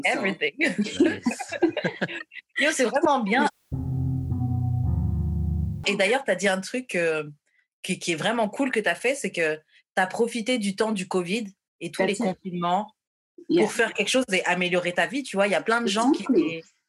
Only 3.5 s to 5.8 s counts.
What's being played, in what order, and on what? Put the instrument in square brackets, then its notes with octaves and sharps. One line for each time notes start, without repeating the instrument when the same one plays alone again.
[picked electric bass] F1 E2 C3
F#2 B2 B3
D#2 G#2 D3 F3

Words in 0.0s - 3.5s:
so- Everything. Nice. Yo, c'est vraiment bien.